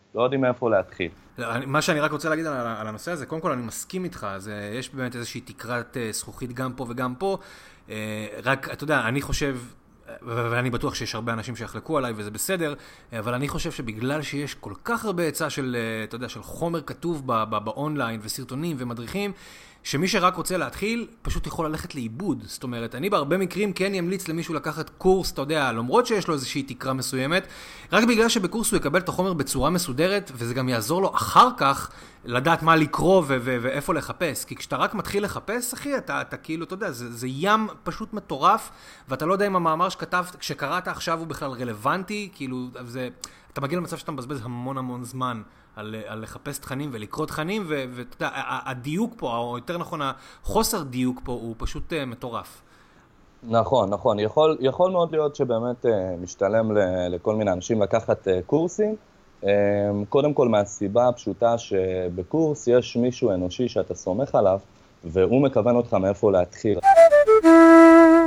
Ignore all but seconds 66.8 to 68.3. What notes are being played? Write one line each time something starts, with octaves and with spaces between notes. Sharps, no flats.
G5
E5
D5
A4
E4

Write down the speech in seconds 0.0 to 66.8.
לא יודעים מאיפה להתחיל. מה שאני רק רוצה להגיד על, על הנושא הזה, קודם כל אני מסכים איתך, זה, יש באמת איזושהי תקרת uh, זכוכית גם פה וגם פה, uh, רק, אתה יודע, אני חושב, ואני בטוח שיש הרבה אנשים שיחלקו עליי וזה בסדר, אבל אני חושב שבגלל שיש כל כך הרבה היצע של, אתה יודע, של חומר כתוב באונליין וסרטונים ומדריכים, שמי שרק רוצה להתחיל, פשוט יכול ללכת לאיבוד. זאת אומרת, אני בהרבה מקרים כן ימליץ למישהו לקחת קורס, אתה יודע, למרות שיש לו איזושהי תקרה מסוימת, רק בגלל שבקורס הוא יקבל את החומר בצורה מסודרת, וזה גם יעזור לו אחר כך לדעת מה לקרוא ואיפה לחפש. כי כשאתה רק מתחיל לחפש, אחי, אתה, אתה כאילו, אתה יודע, זה, זה ים פשוט מטורף, ואתה לא יודע אם המאמר שכתבת, שקראת עכשיו הוא בכלל רלוונטי, כאילו, זה, אתה מגיע למצב שאתה מבזבז המון המון זמן על, על לחפש תכנים ולקרוא תכנים, ואתה יודע, הדיוק פה, או יותר נכון, החוסר דיוק פה הוא פשוט uh, מטורף. נכון, נכון. יכול, יכול מאוד להיות שבאמת uh, משתלם ל, לכל מיני אנשים לקחת uh, קורסים. Um, קודם כל מהסיבה הפשוטה שבקורס יש מישהו אנושי שאתה סומך עליו, והוא מכוון אותך מאיפה להתחיל.